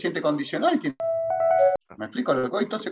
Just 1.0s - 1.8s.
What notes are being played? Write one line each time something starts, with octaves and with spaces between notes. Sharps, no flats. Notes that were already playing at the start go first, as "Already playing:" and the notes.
Already playing: E5
F#5
E5
F#5
C#5